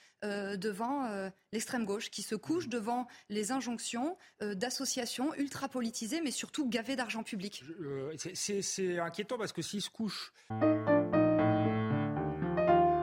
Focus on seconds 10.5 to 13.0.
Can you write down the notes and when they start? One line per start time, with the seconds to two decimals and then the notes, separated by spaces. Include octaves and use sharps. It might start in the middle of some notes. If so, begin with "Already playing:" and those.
Already playing: A2
10.61 A3 D#4 D#5
10.87 F3 D4 D5
11.13 A#1 D#4 D#5
11.39 A2
11.65 A3
11.90 D3
12.16 D#2
12.42 F3
12.57 D#5
12.67 D#2 F4 F5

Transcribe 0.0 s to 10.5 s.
euh, devant l'extrême gauche, qui se couchent devant les injonctions d'associations ultra politisées, mais surtout gavées d'argent public. C'est inquiétant parce que s'ils se couchent